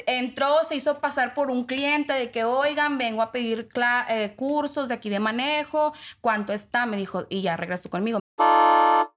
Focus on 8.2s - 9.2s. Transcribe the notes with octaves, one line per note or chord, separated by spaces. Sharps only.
D#4 F4 A4 D5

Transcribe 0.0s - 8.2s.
entró, se hizo pasar por un cliente de que, oigan, vengo a pedir eh, cursos de aquí de manejo. ¿Cuánto está? Me dijo, y ya regresó conmigo.